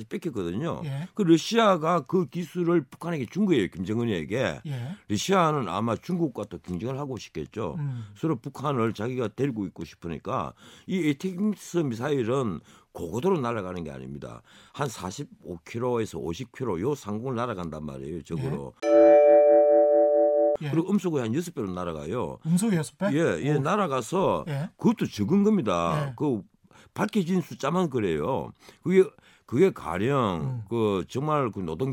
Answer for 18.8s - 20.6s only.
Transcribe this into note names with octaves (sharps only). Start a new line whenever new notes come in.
E4 A4 D5 F#5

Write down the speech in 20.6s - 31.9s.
예, 예. 그리고 음속이 한 6배로 날아가요. 음속 여섯 배? 예, 예, 오. 날아가서 예. 그것도 적은 겁니다. 예. 그 밝혀진 숫자만 그래요. 그게 그게 가령 음. 그 정말 그 노동